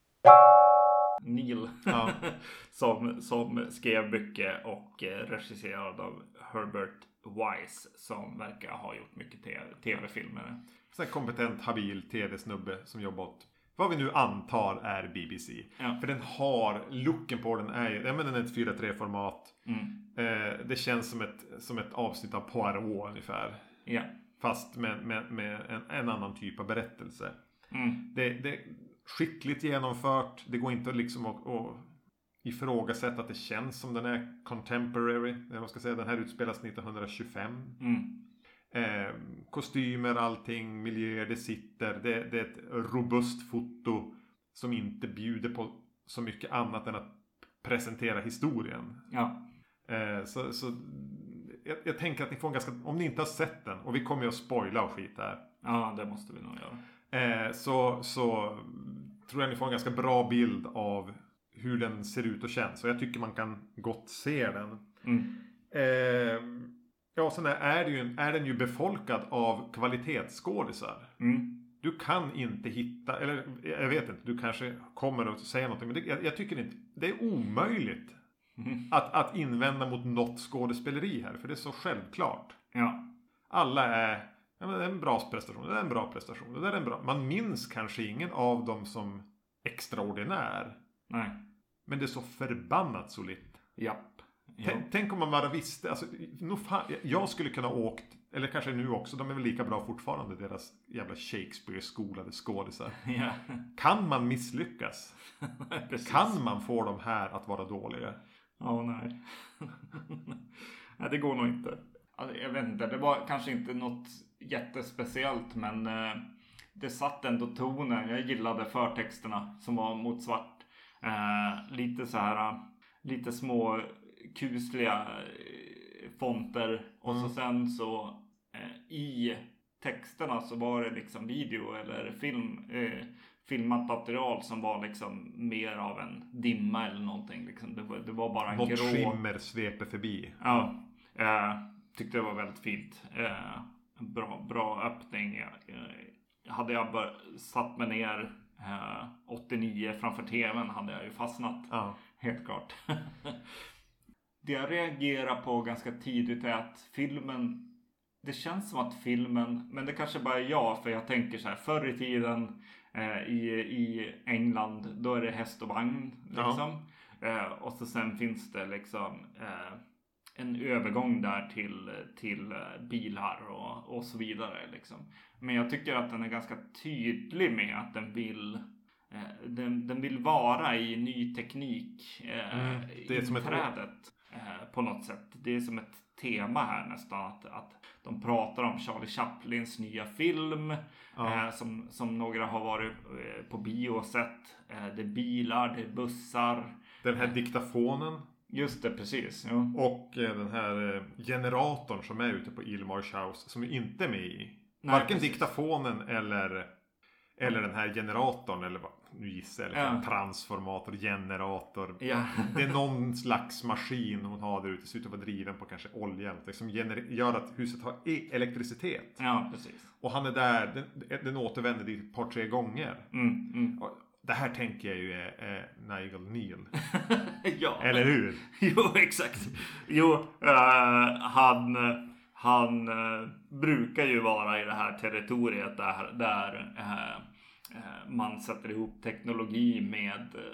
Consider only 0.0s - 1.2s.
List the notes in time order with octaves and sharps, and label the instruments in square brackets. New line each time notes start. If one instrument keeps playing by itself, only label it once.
[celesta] C#5 D5 F#5 G#5 C#6 E6